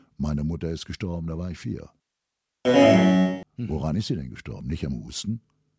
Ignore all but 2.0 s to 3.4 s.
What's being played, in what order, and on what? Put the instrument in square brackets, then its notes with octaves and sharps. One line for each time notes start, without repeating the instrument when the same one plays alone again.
[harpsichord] B2
C#3
A2
F#2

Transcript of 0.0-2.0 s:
meine Mutter ist gestorben, da war ich vier.